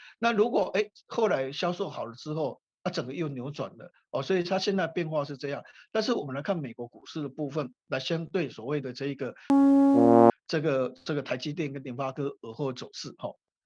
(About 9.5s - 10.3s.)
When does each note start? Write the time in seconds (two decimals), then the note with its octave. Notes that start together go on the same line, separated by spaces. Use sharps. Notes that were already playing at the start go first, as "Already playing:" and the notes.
Already playing: C#4
9.95 A#2